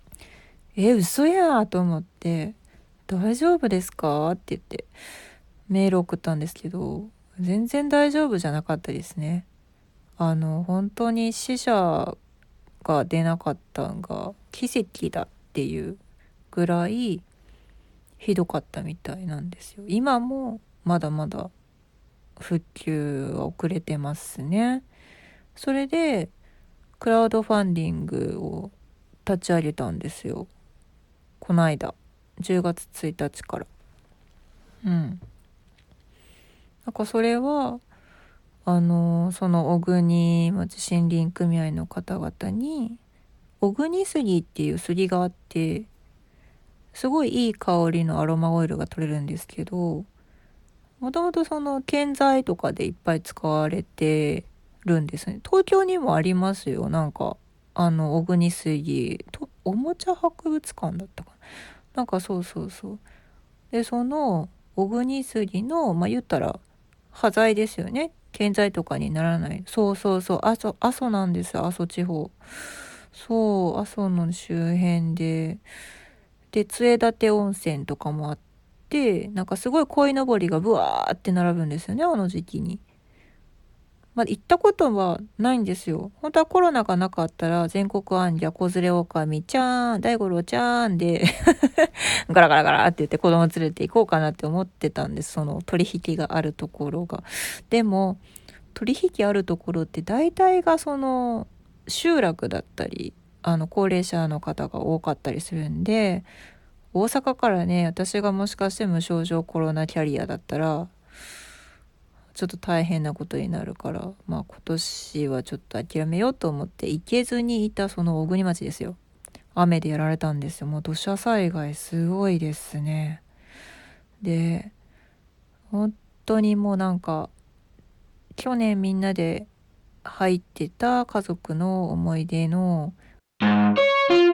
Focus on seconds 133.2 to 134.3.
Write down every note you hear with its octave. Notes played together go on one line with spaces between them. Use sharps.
G#2
C#5
F4